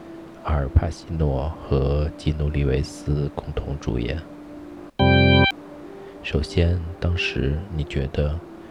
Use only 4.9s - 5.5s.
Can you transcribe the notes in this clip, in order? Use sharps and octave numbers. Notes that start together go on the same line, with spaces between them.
F2 C3 G3 G5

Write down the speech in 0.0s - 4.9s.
阿尔帕西诺和基努里维斯共同主演。